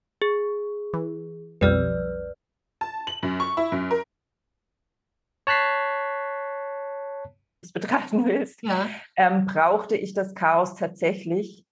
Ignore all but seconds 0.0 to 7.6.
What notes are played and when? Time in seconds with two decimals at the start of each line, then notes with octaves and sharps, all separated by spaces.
0.22 G#4
0.93 E3
1.61 B1 F2 G3 B4 D5 F6
2.81 A5
3.07 F#7
3.23 F#2
3.40 C#6
3.57 E4
3.72 F#2
3.91 A#4
5.47 C#5 A5 F#6 B6 C7